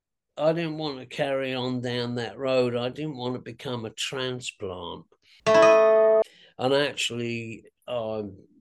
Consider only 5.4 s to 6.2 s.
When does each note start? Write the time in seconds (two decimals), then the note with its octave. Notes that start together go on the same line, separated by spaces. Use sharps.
5.46 A3
5.54 E4
5.62 D#5